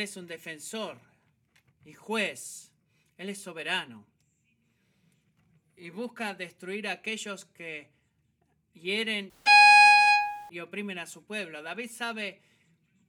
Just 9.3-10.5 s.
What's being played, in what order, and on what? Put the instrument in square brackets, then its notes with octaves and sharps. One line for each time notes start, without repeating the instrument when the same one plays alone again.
[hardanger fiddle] G#5